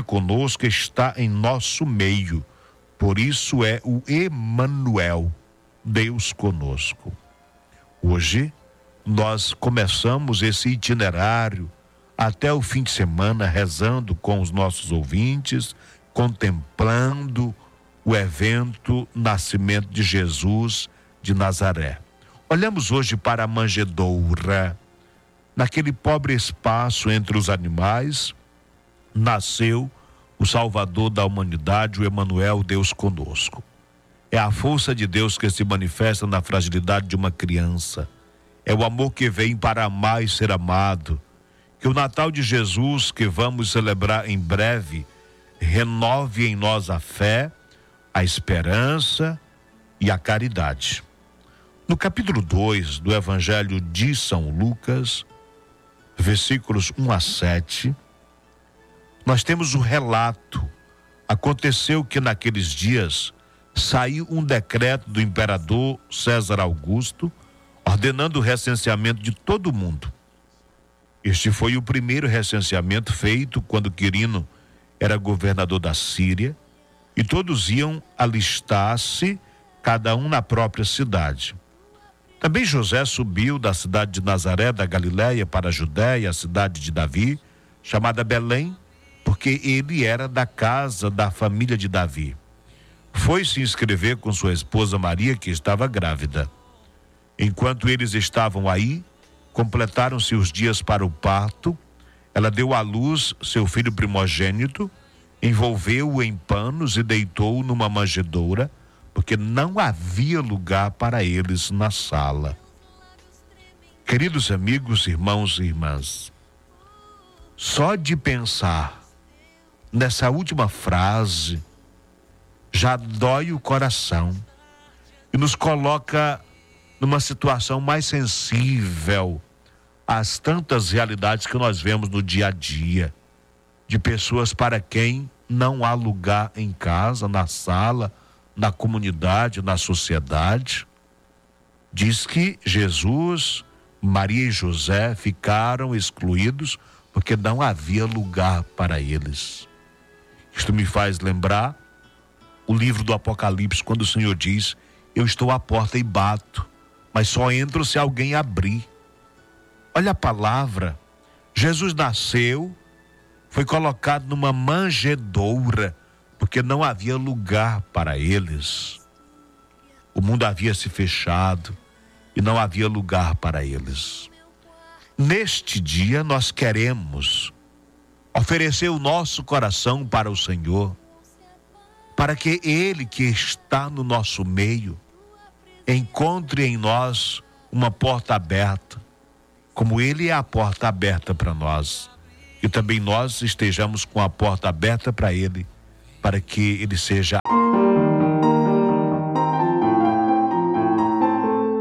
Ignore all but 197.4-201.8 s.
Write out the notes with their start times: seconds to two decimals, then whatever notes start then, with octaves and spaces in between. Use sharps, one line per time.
197.45 A#5
197.49 A#3 C6
197.73 G3
197.96 D#3
198.20 D#3
198.42 A#3 A#5
198.66 G3
198.89 D#3
199.12 D#3
199.35 C4 A#5
199.53 G5
199.59 F3 A5
199.81 A2 G5
200.00 F5
200.05 A2 G5
200.28 C4 G5
200.51 F3 A#5
200.74 A2 G5
200.98 A2 A#5
201.21 C4 A5
201.44 A3